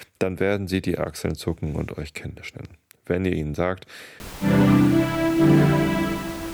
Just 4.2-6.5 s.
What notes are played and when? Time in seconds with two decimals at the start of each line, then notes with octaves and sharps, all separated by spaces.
4.39 E2 C3 E3 G3 D4
4.88 E4
5.36 F2 D3 G3 E4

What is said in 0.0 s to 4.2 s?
Dann werden sie die Achseln zucken und euch Kenntnis nennen. Wenn ihr ihnen sagt,